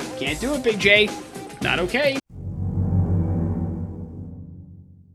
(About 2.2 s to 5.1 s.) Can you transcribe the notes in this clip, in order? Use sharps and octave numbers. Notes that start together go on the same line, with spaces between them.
F#1 E2 G2